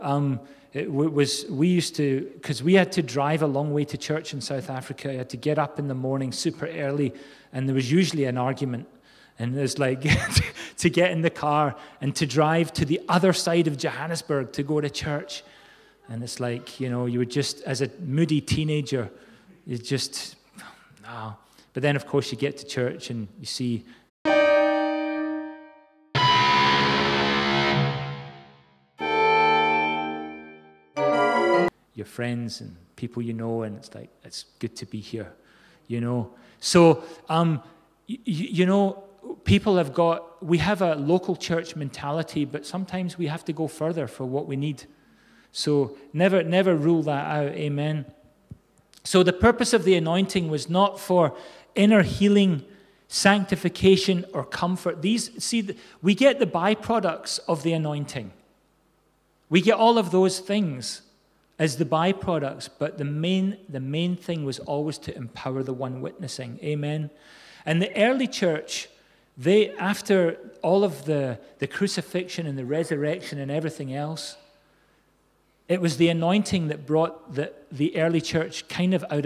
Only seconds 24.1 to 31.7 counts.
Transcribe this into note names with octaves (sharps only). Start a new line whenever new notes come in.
D#4 D5 G5
C#2 B5
D#2 A4 G5
C#3 D4 G#4 B4 D5 F#5 A#5
A#3 B5
A#3 F4 C#5
F3 F#3 A#4 G5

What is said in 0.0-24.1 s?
um, it was we used to because we had to drive a long way to church in South Africa. I had to get up in the morning super early, and there was usually an argument. And there's like to get in the car and to drive to the other side of Johannesburg to go to church. And it's like, you know, you would just, as a moody teenager, you just, no. But then, of course, you get to church and you see